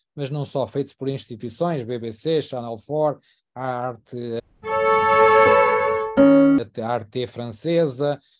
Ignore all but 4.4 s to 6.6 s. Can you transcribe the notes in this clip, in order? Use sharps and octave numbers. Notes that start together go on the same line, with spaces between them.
A4 C#5
B4 A5
D#3 C#4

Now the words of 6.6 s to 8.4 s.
a Arte francesa,